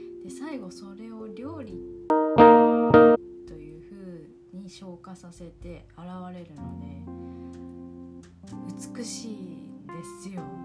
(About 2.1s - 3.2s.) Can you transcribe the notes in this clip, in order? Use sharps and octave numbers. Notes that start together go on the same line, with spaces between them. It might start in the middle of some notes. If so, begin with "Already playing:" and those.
Already playing: D#4 A#4
A#3 D#4 A#4
A#3 D#4 A#4